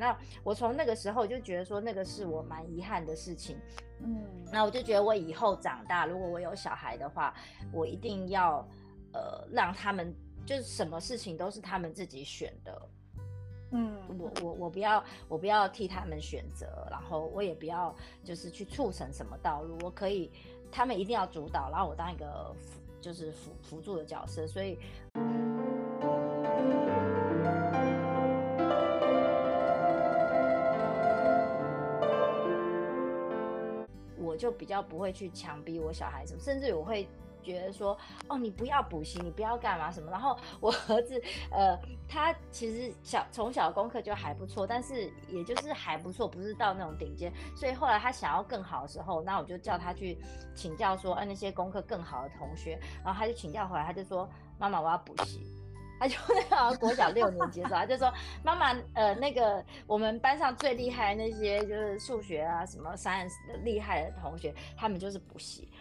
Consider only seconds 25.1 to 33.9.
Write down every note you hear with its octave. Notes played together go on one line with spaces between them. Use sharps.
D3 A#3
C4
D3 D4
A3 D4
C4
D4
G2 A4
A#4
E3
F5
C4 G5
C4
E4 F5
D5
E5
C4 D5
F5
E5
C4 E5
F5
E5
F5
E5
F5
E4 E5
F5
E5
F5
E5
F5
C4 E5
F5
E5
F5
E5
A3 F5
E5
F5
E5
F5
E5
C4 F5
E5
D3
A3 D5
C5
D5
F3
C4
A3